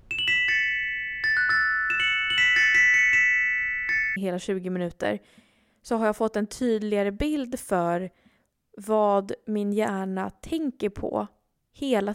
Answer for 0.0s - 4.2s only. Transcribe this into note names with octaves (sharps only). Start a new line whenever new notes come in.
E7
F#7
B6 E7
A6 C#7
A6
F#6
E6 A6
E7
C#7 F#7
F#7
B6 E7
A6 C#7
B6 E7
C#7 F#7
B6 E7
A6 C#7